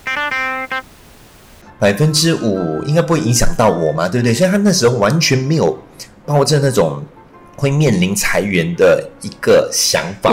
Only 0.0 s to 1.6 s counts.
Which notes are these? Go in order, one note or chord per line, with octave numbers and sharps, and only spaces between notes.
C4
D4
C4
C4